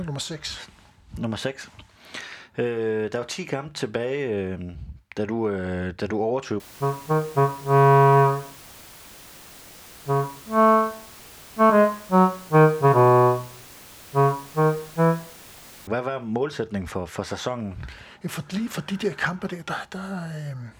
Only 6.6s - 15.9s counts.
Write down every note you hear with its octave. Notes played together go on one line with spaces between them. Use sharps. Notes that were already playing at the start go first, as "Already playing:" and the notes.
C#3
D#3
C#3
C#3
C#3
A3
A3
G#3
F#3
D#3
C#3
B2
C#3
D#3
E3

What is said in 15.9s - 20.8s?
Hvad var målsætningen for, for sæsonen? Ja, for, lige for de der kampe der, der, der, øh,